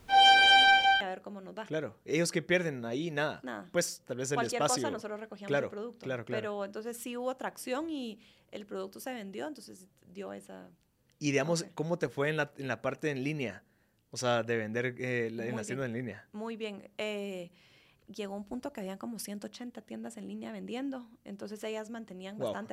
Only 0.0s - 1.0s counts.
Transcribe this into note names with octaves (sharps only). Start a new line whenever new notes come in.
G5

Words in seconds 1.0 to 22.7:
a ver cómo nos va. Claro. Ellos que pierden ahí, nada. Nada. Pues tal vez el Cualquier espacio. cosa nosotros recogíamos claro, el producto. Claro, claro. Pero entonces sí hubo tracción y el producto se vendió, entonces dio esa... Y digamos, ¿cómo te fue en la, en la parte en línea? O sea, de vender eh, en la tienda en línea. Muy bien. Eh, llegó un punto que habían como 180 tiendas en línea vendiendo, entonces ellas mantenían bastante